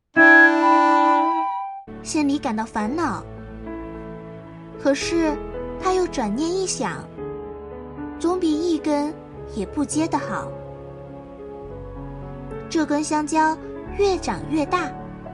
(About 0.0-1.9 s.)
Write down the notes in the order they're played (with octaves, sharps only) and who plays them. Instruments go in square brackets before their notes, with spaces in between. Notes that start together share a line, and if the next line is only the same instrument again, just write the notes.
[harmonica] D4 [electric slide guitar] E4 [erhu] G5 [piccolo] G#6
[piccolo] G5 [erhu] B5